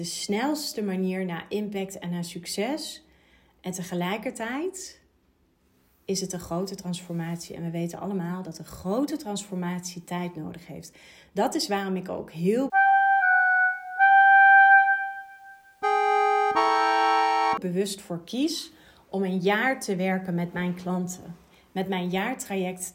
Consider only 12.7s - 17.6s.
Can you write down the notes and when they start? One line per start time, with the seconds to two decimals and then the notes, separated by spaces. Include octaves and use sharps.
12.74 G5
13.22 F#5
14.00 G5
15.83 G#4 G5
16.56 E4 A4 G5 A#5 C#6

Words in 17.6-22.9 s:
bewust voor kies om een jaar te werken met mijn klanten. Met mijn jaartraject